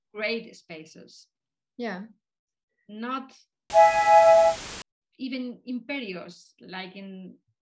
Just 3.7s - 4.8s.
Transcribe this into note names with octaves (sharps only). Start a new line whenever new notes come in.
E5 G#5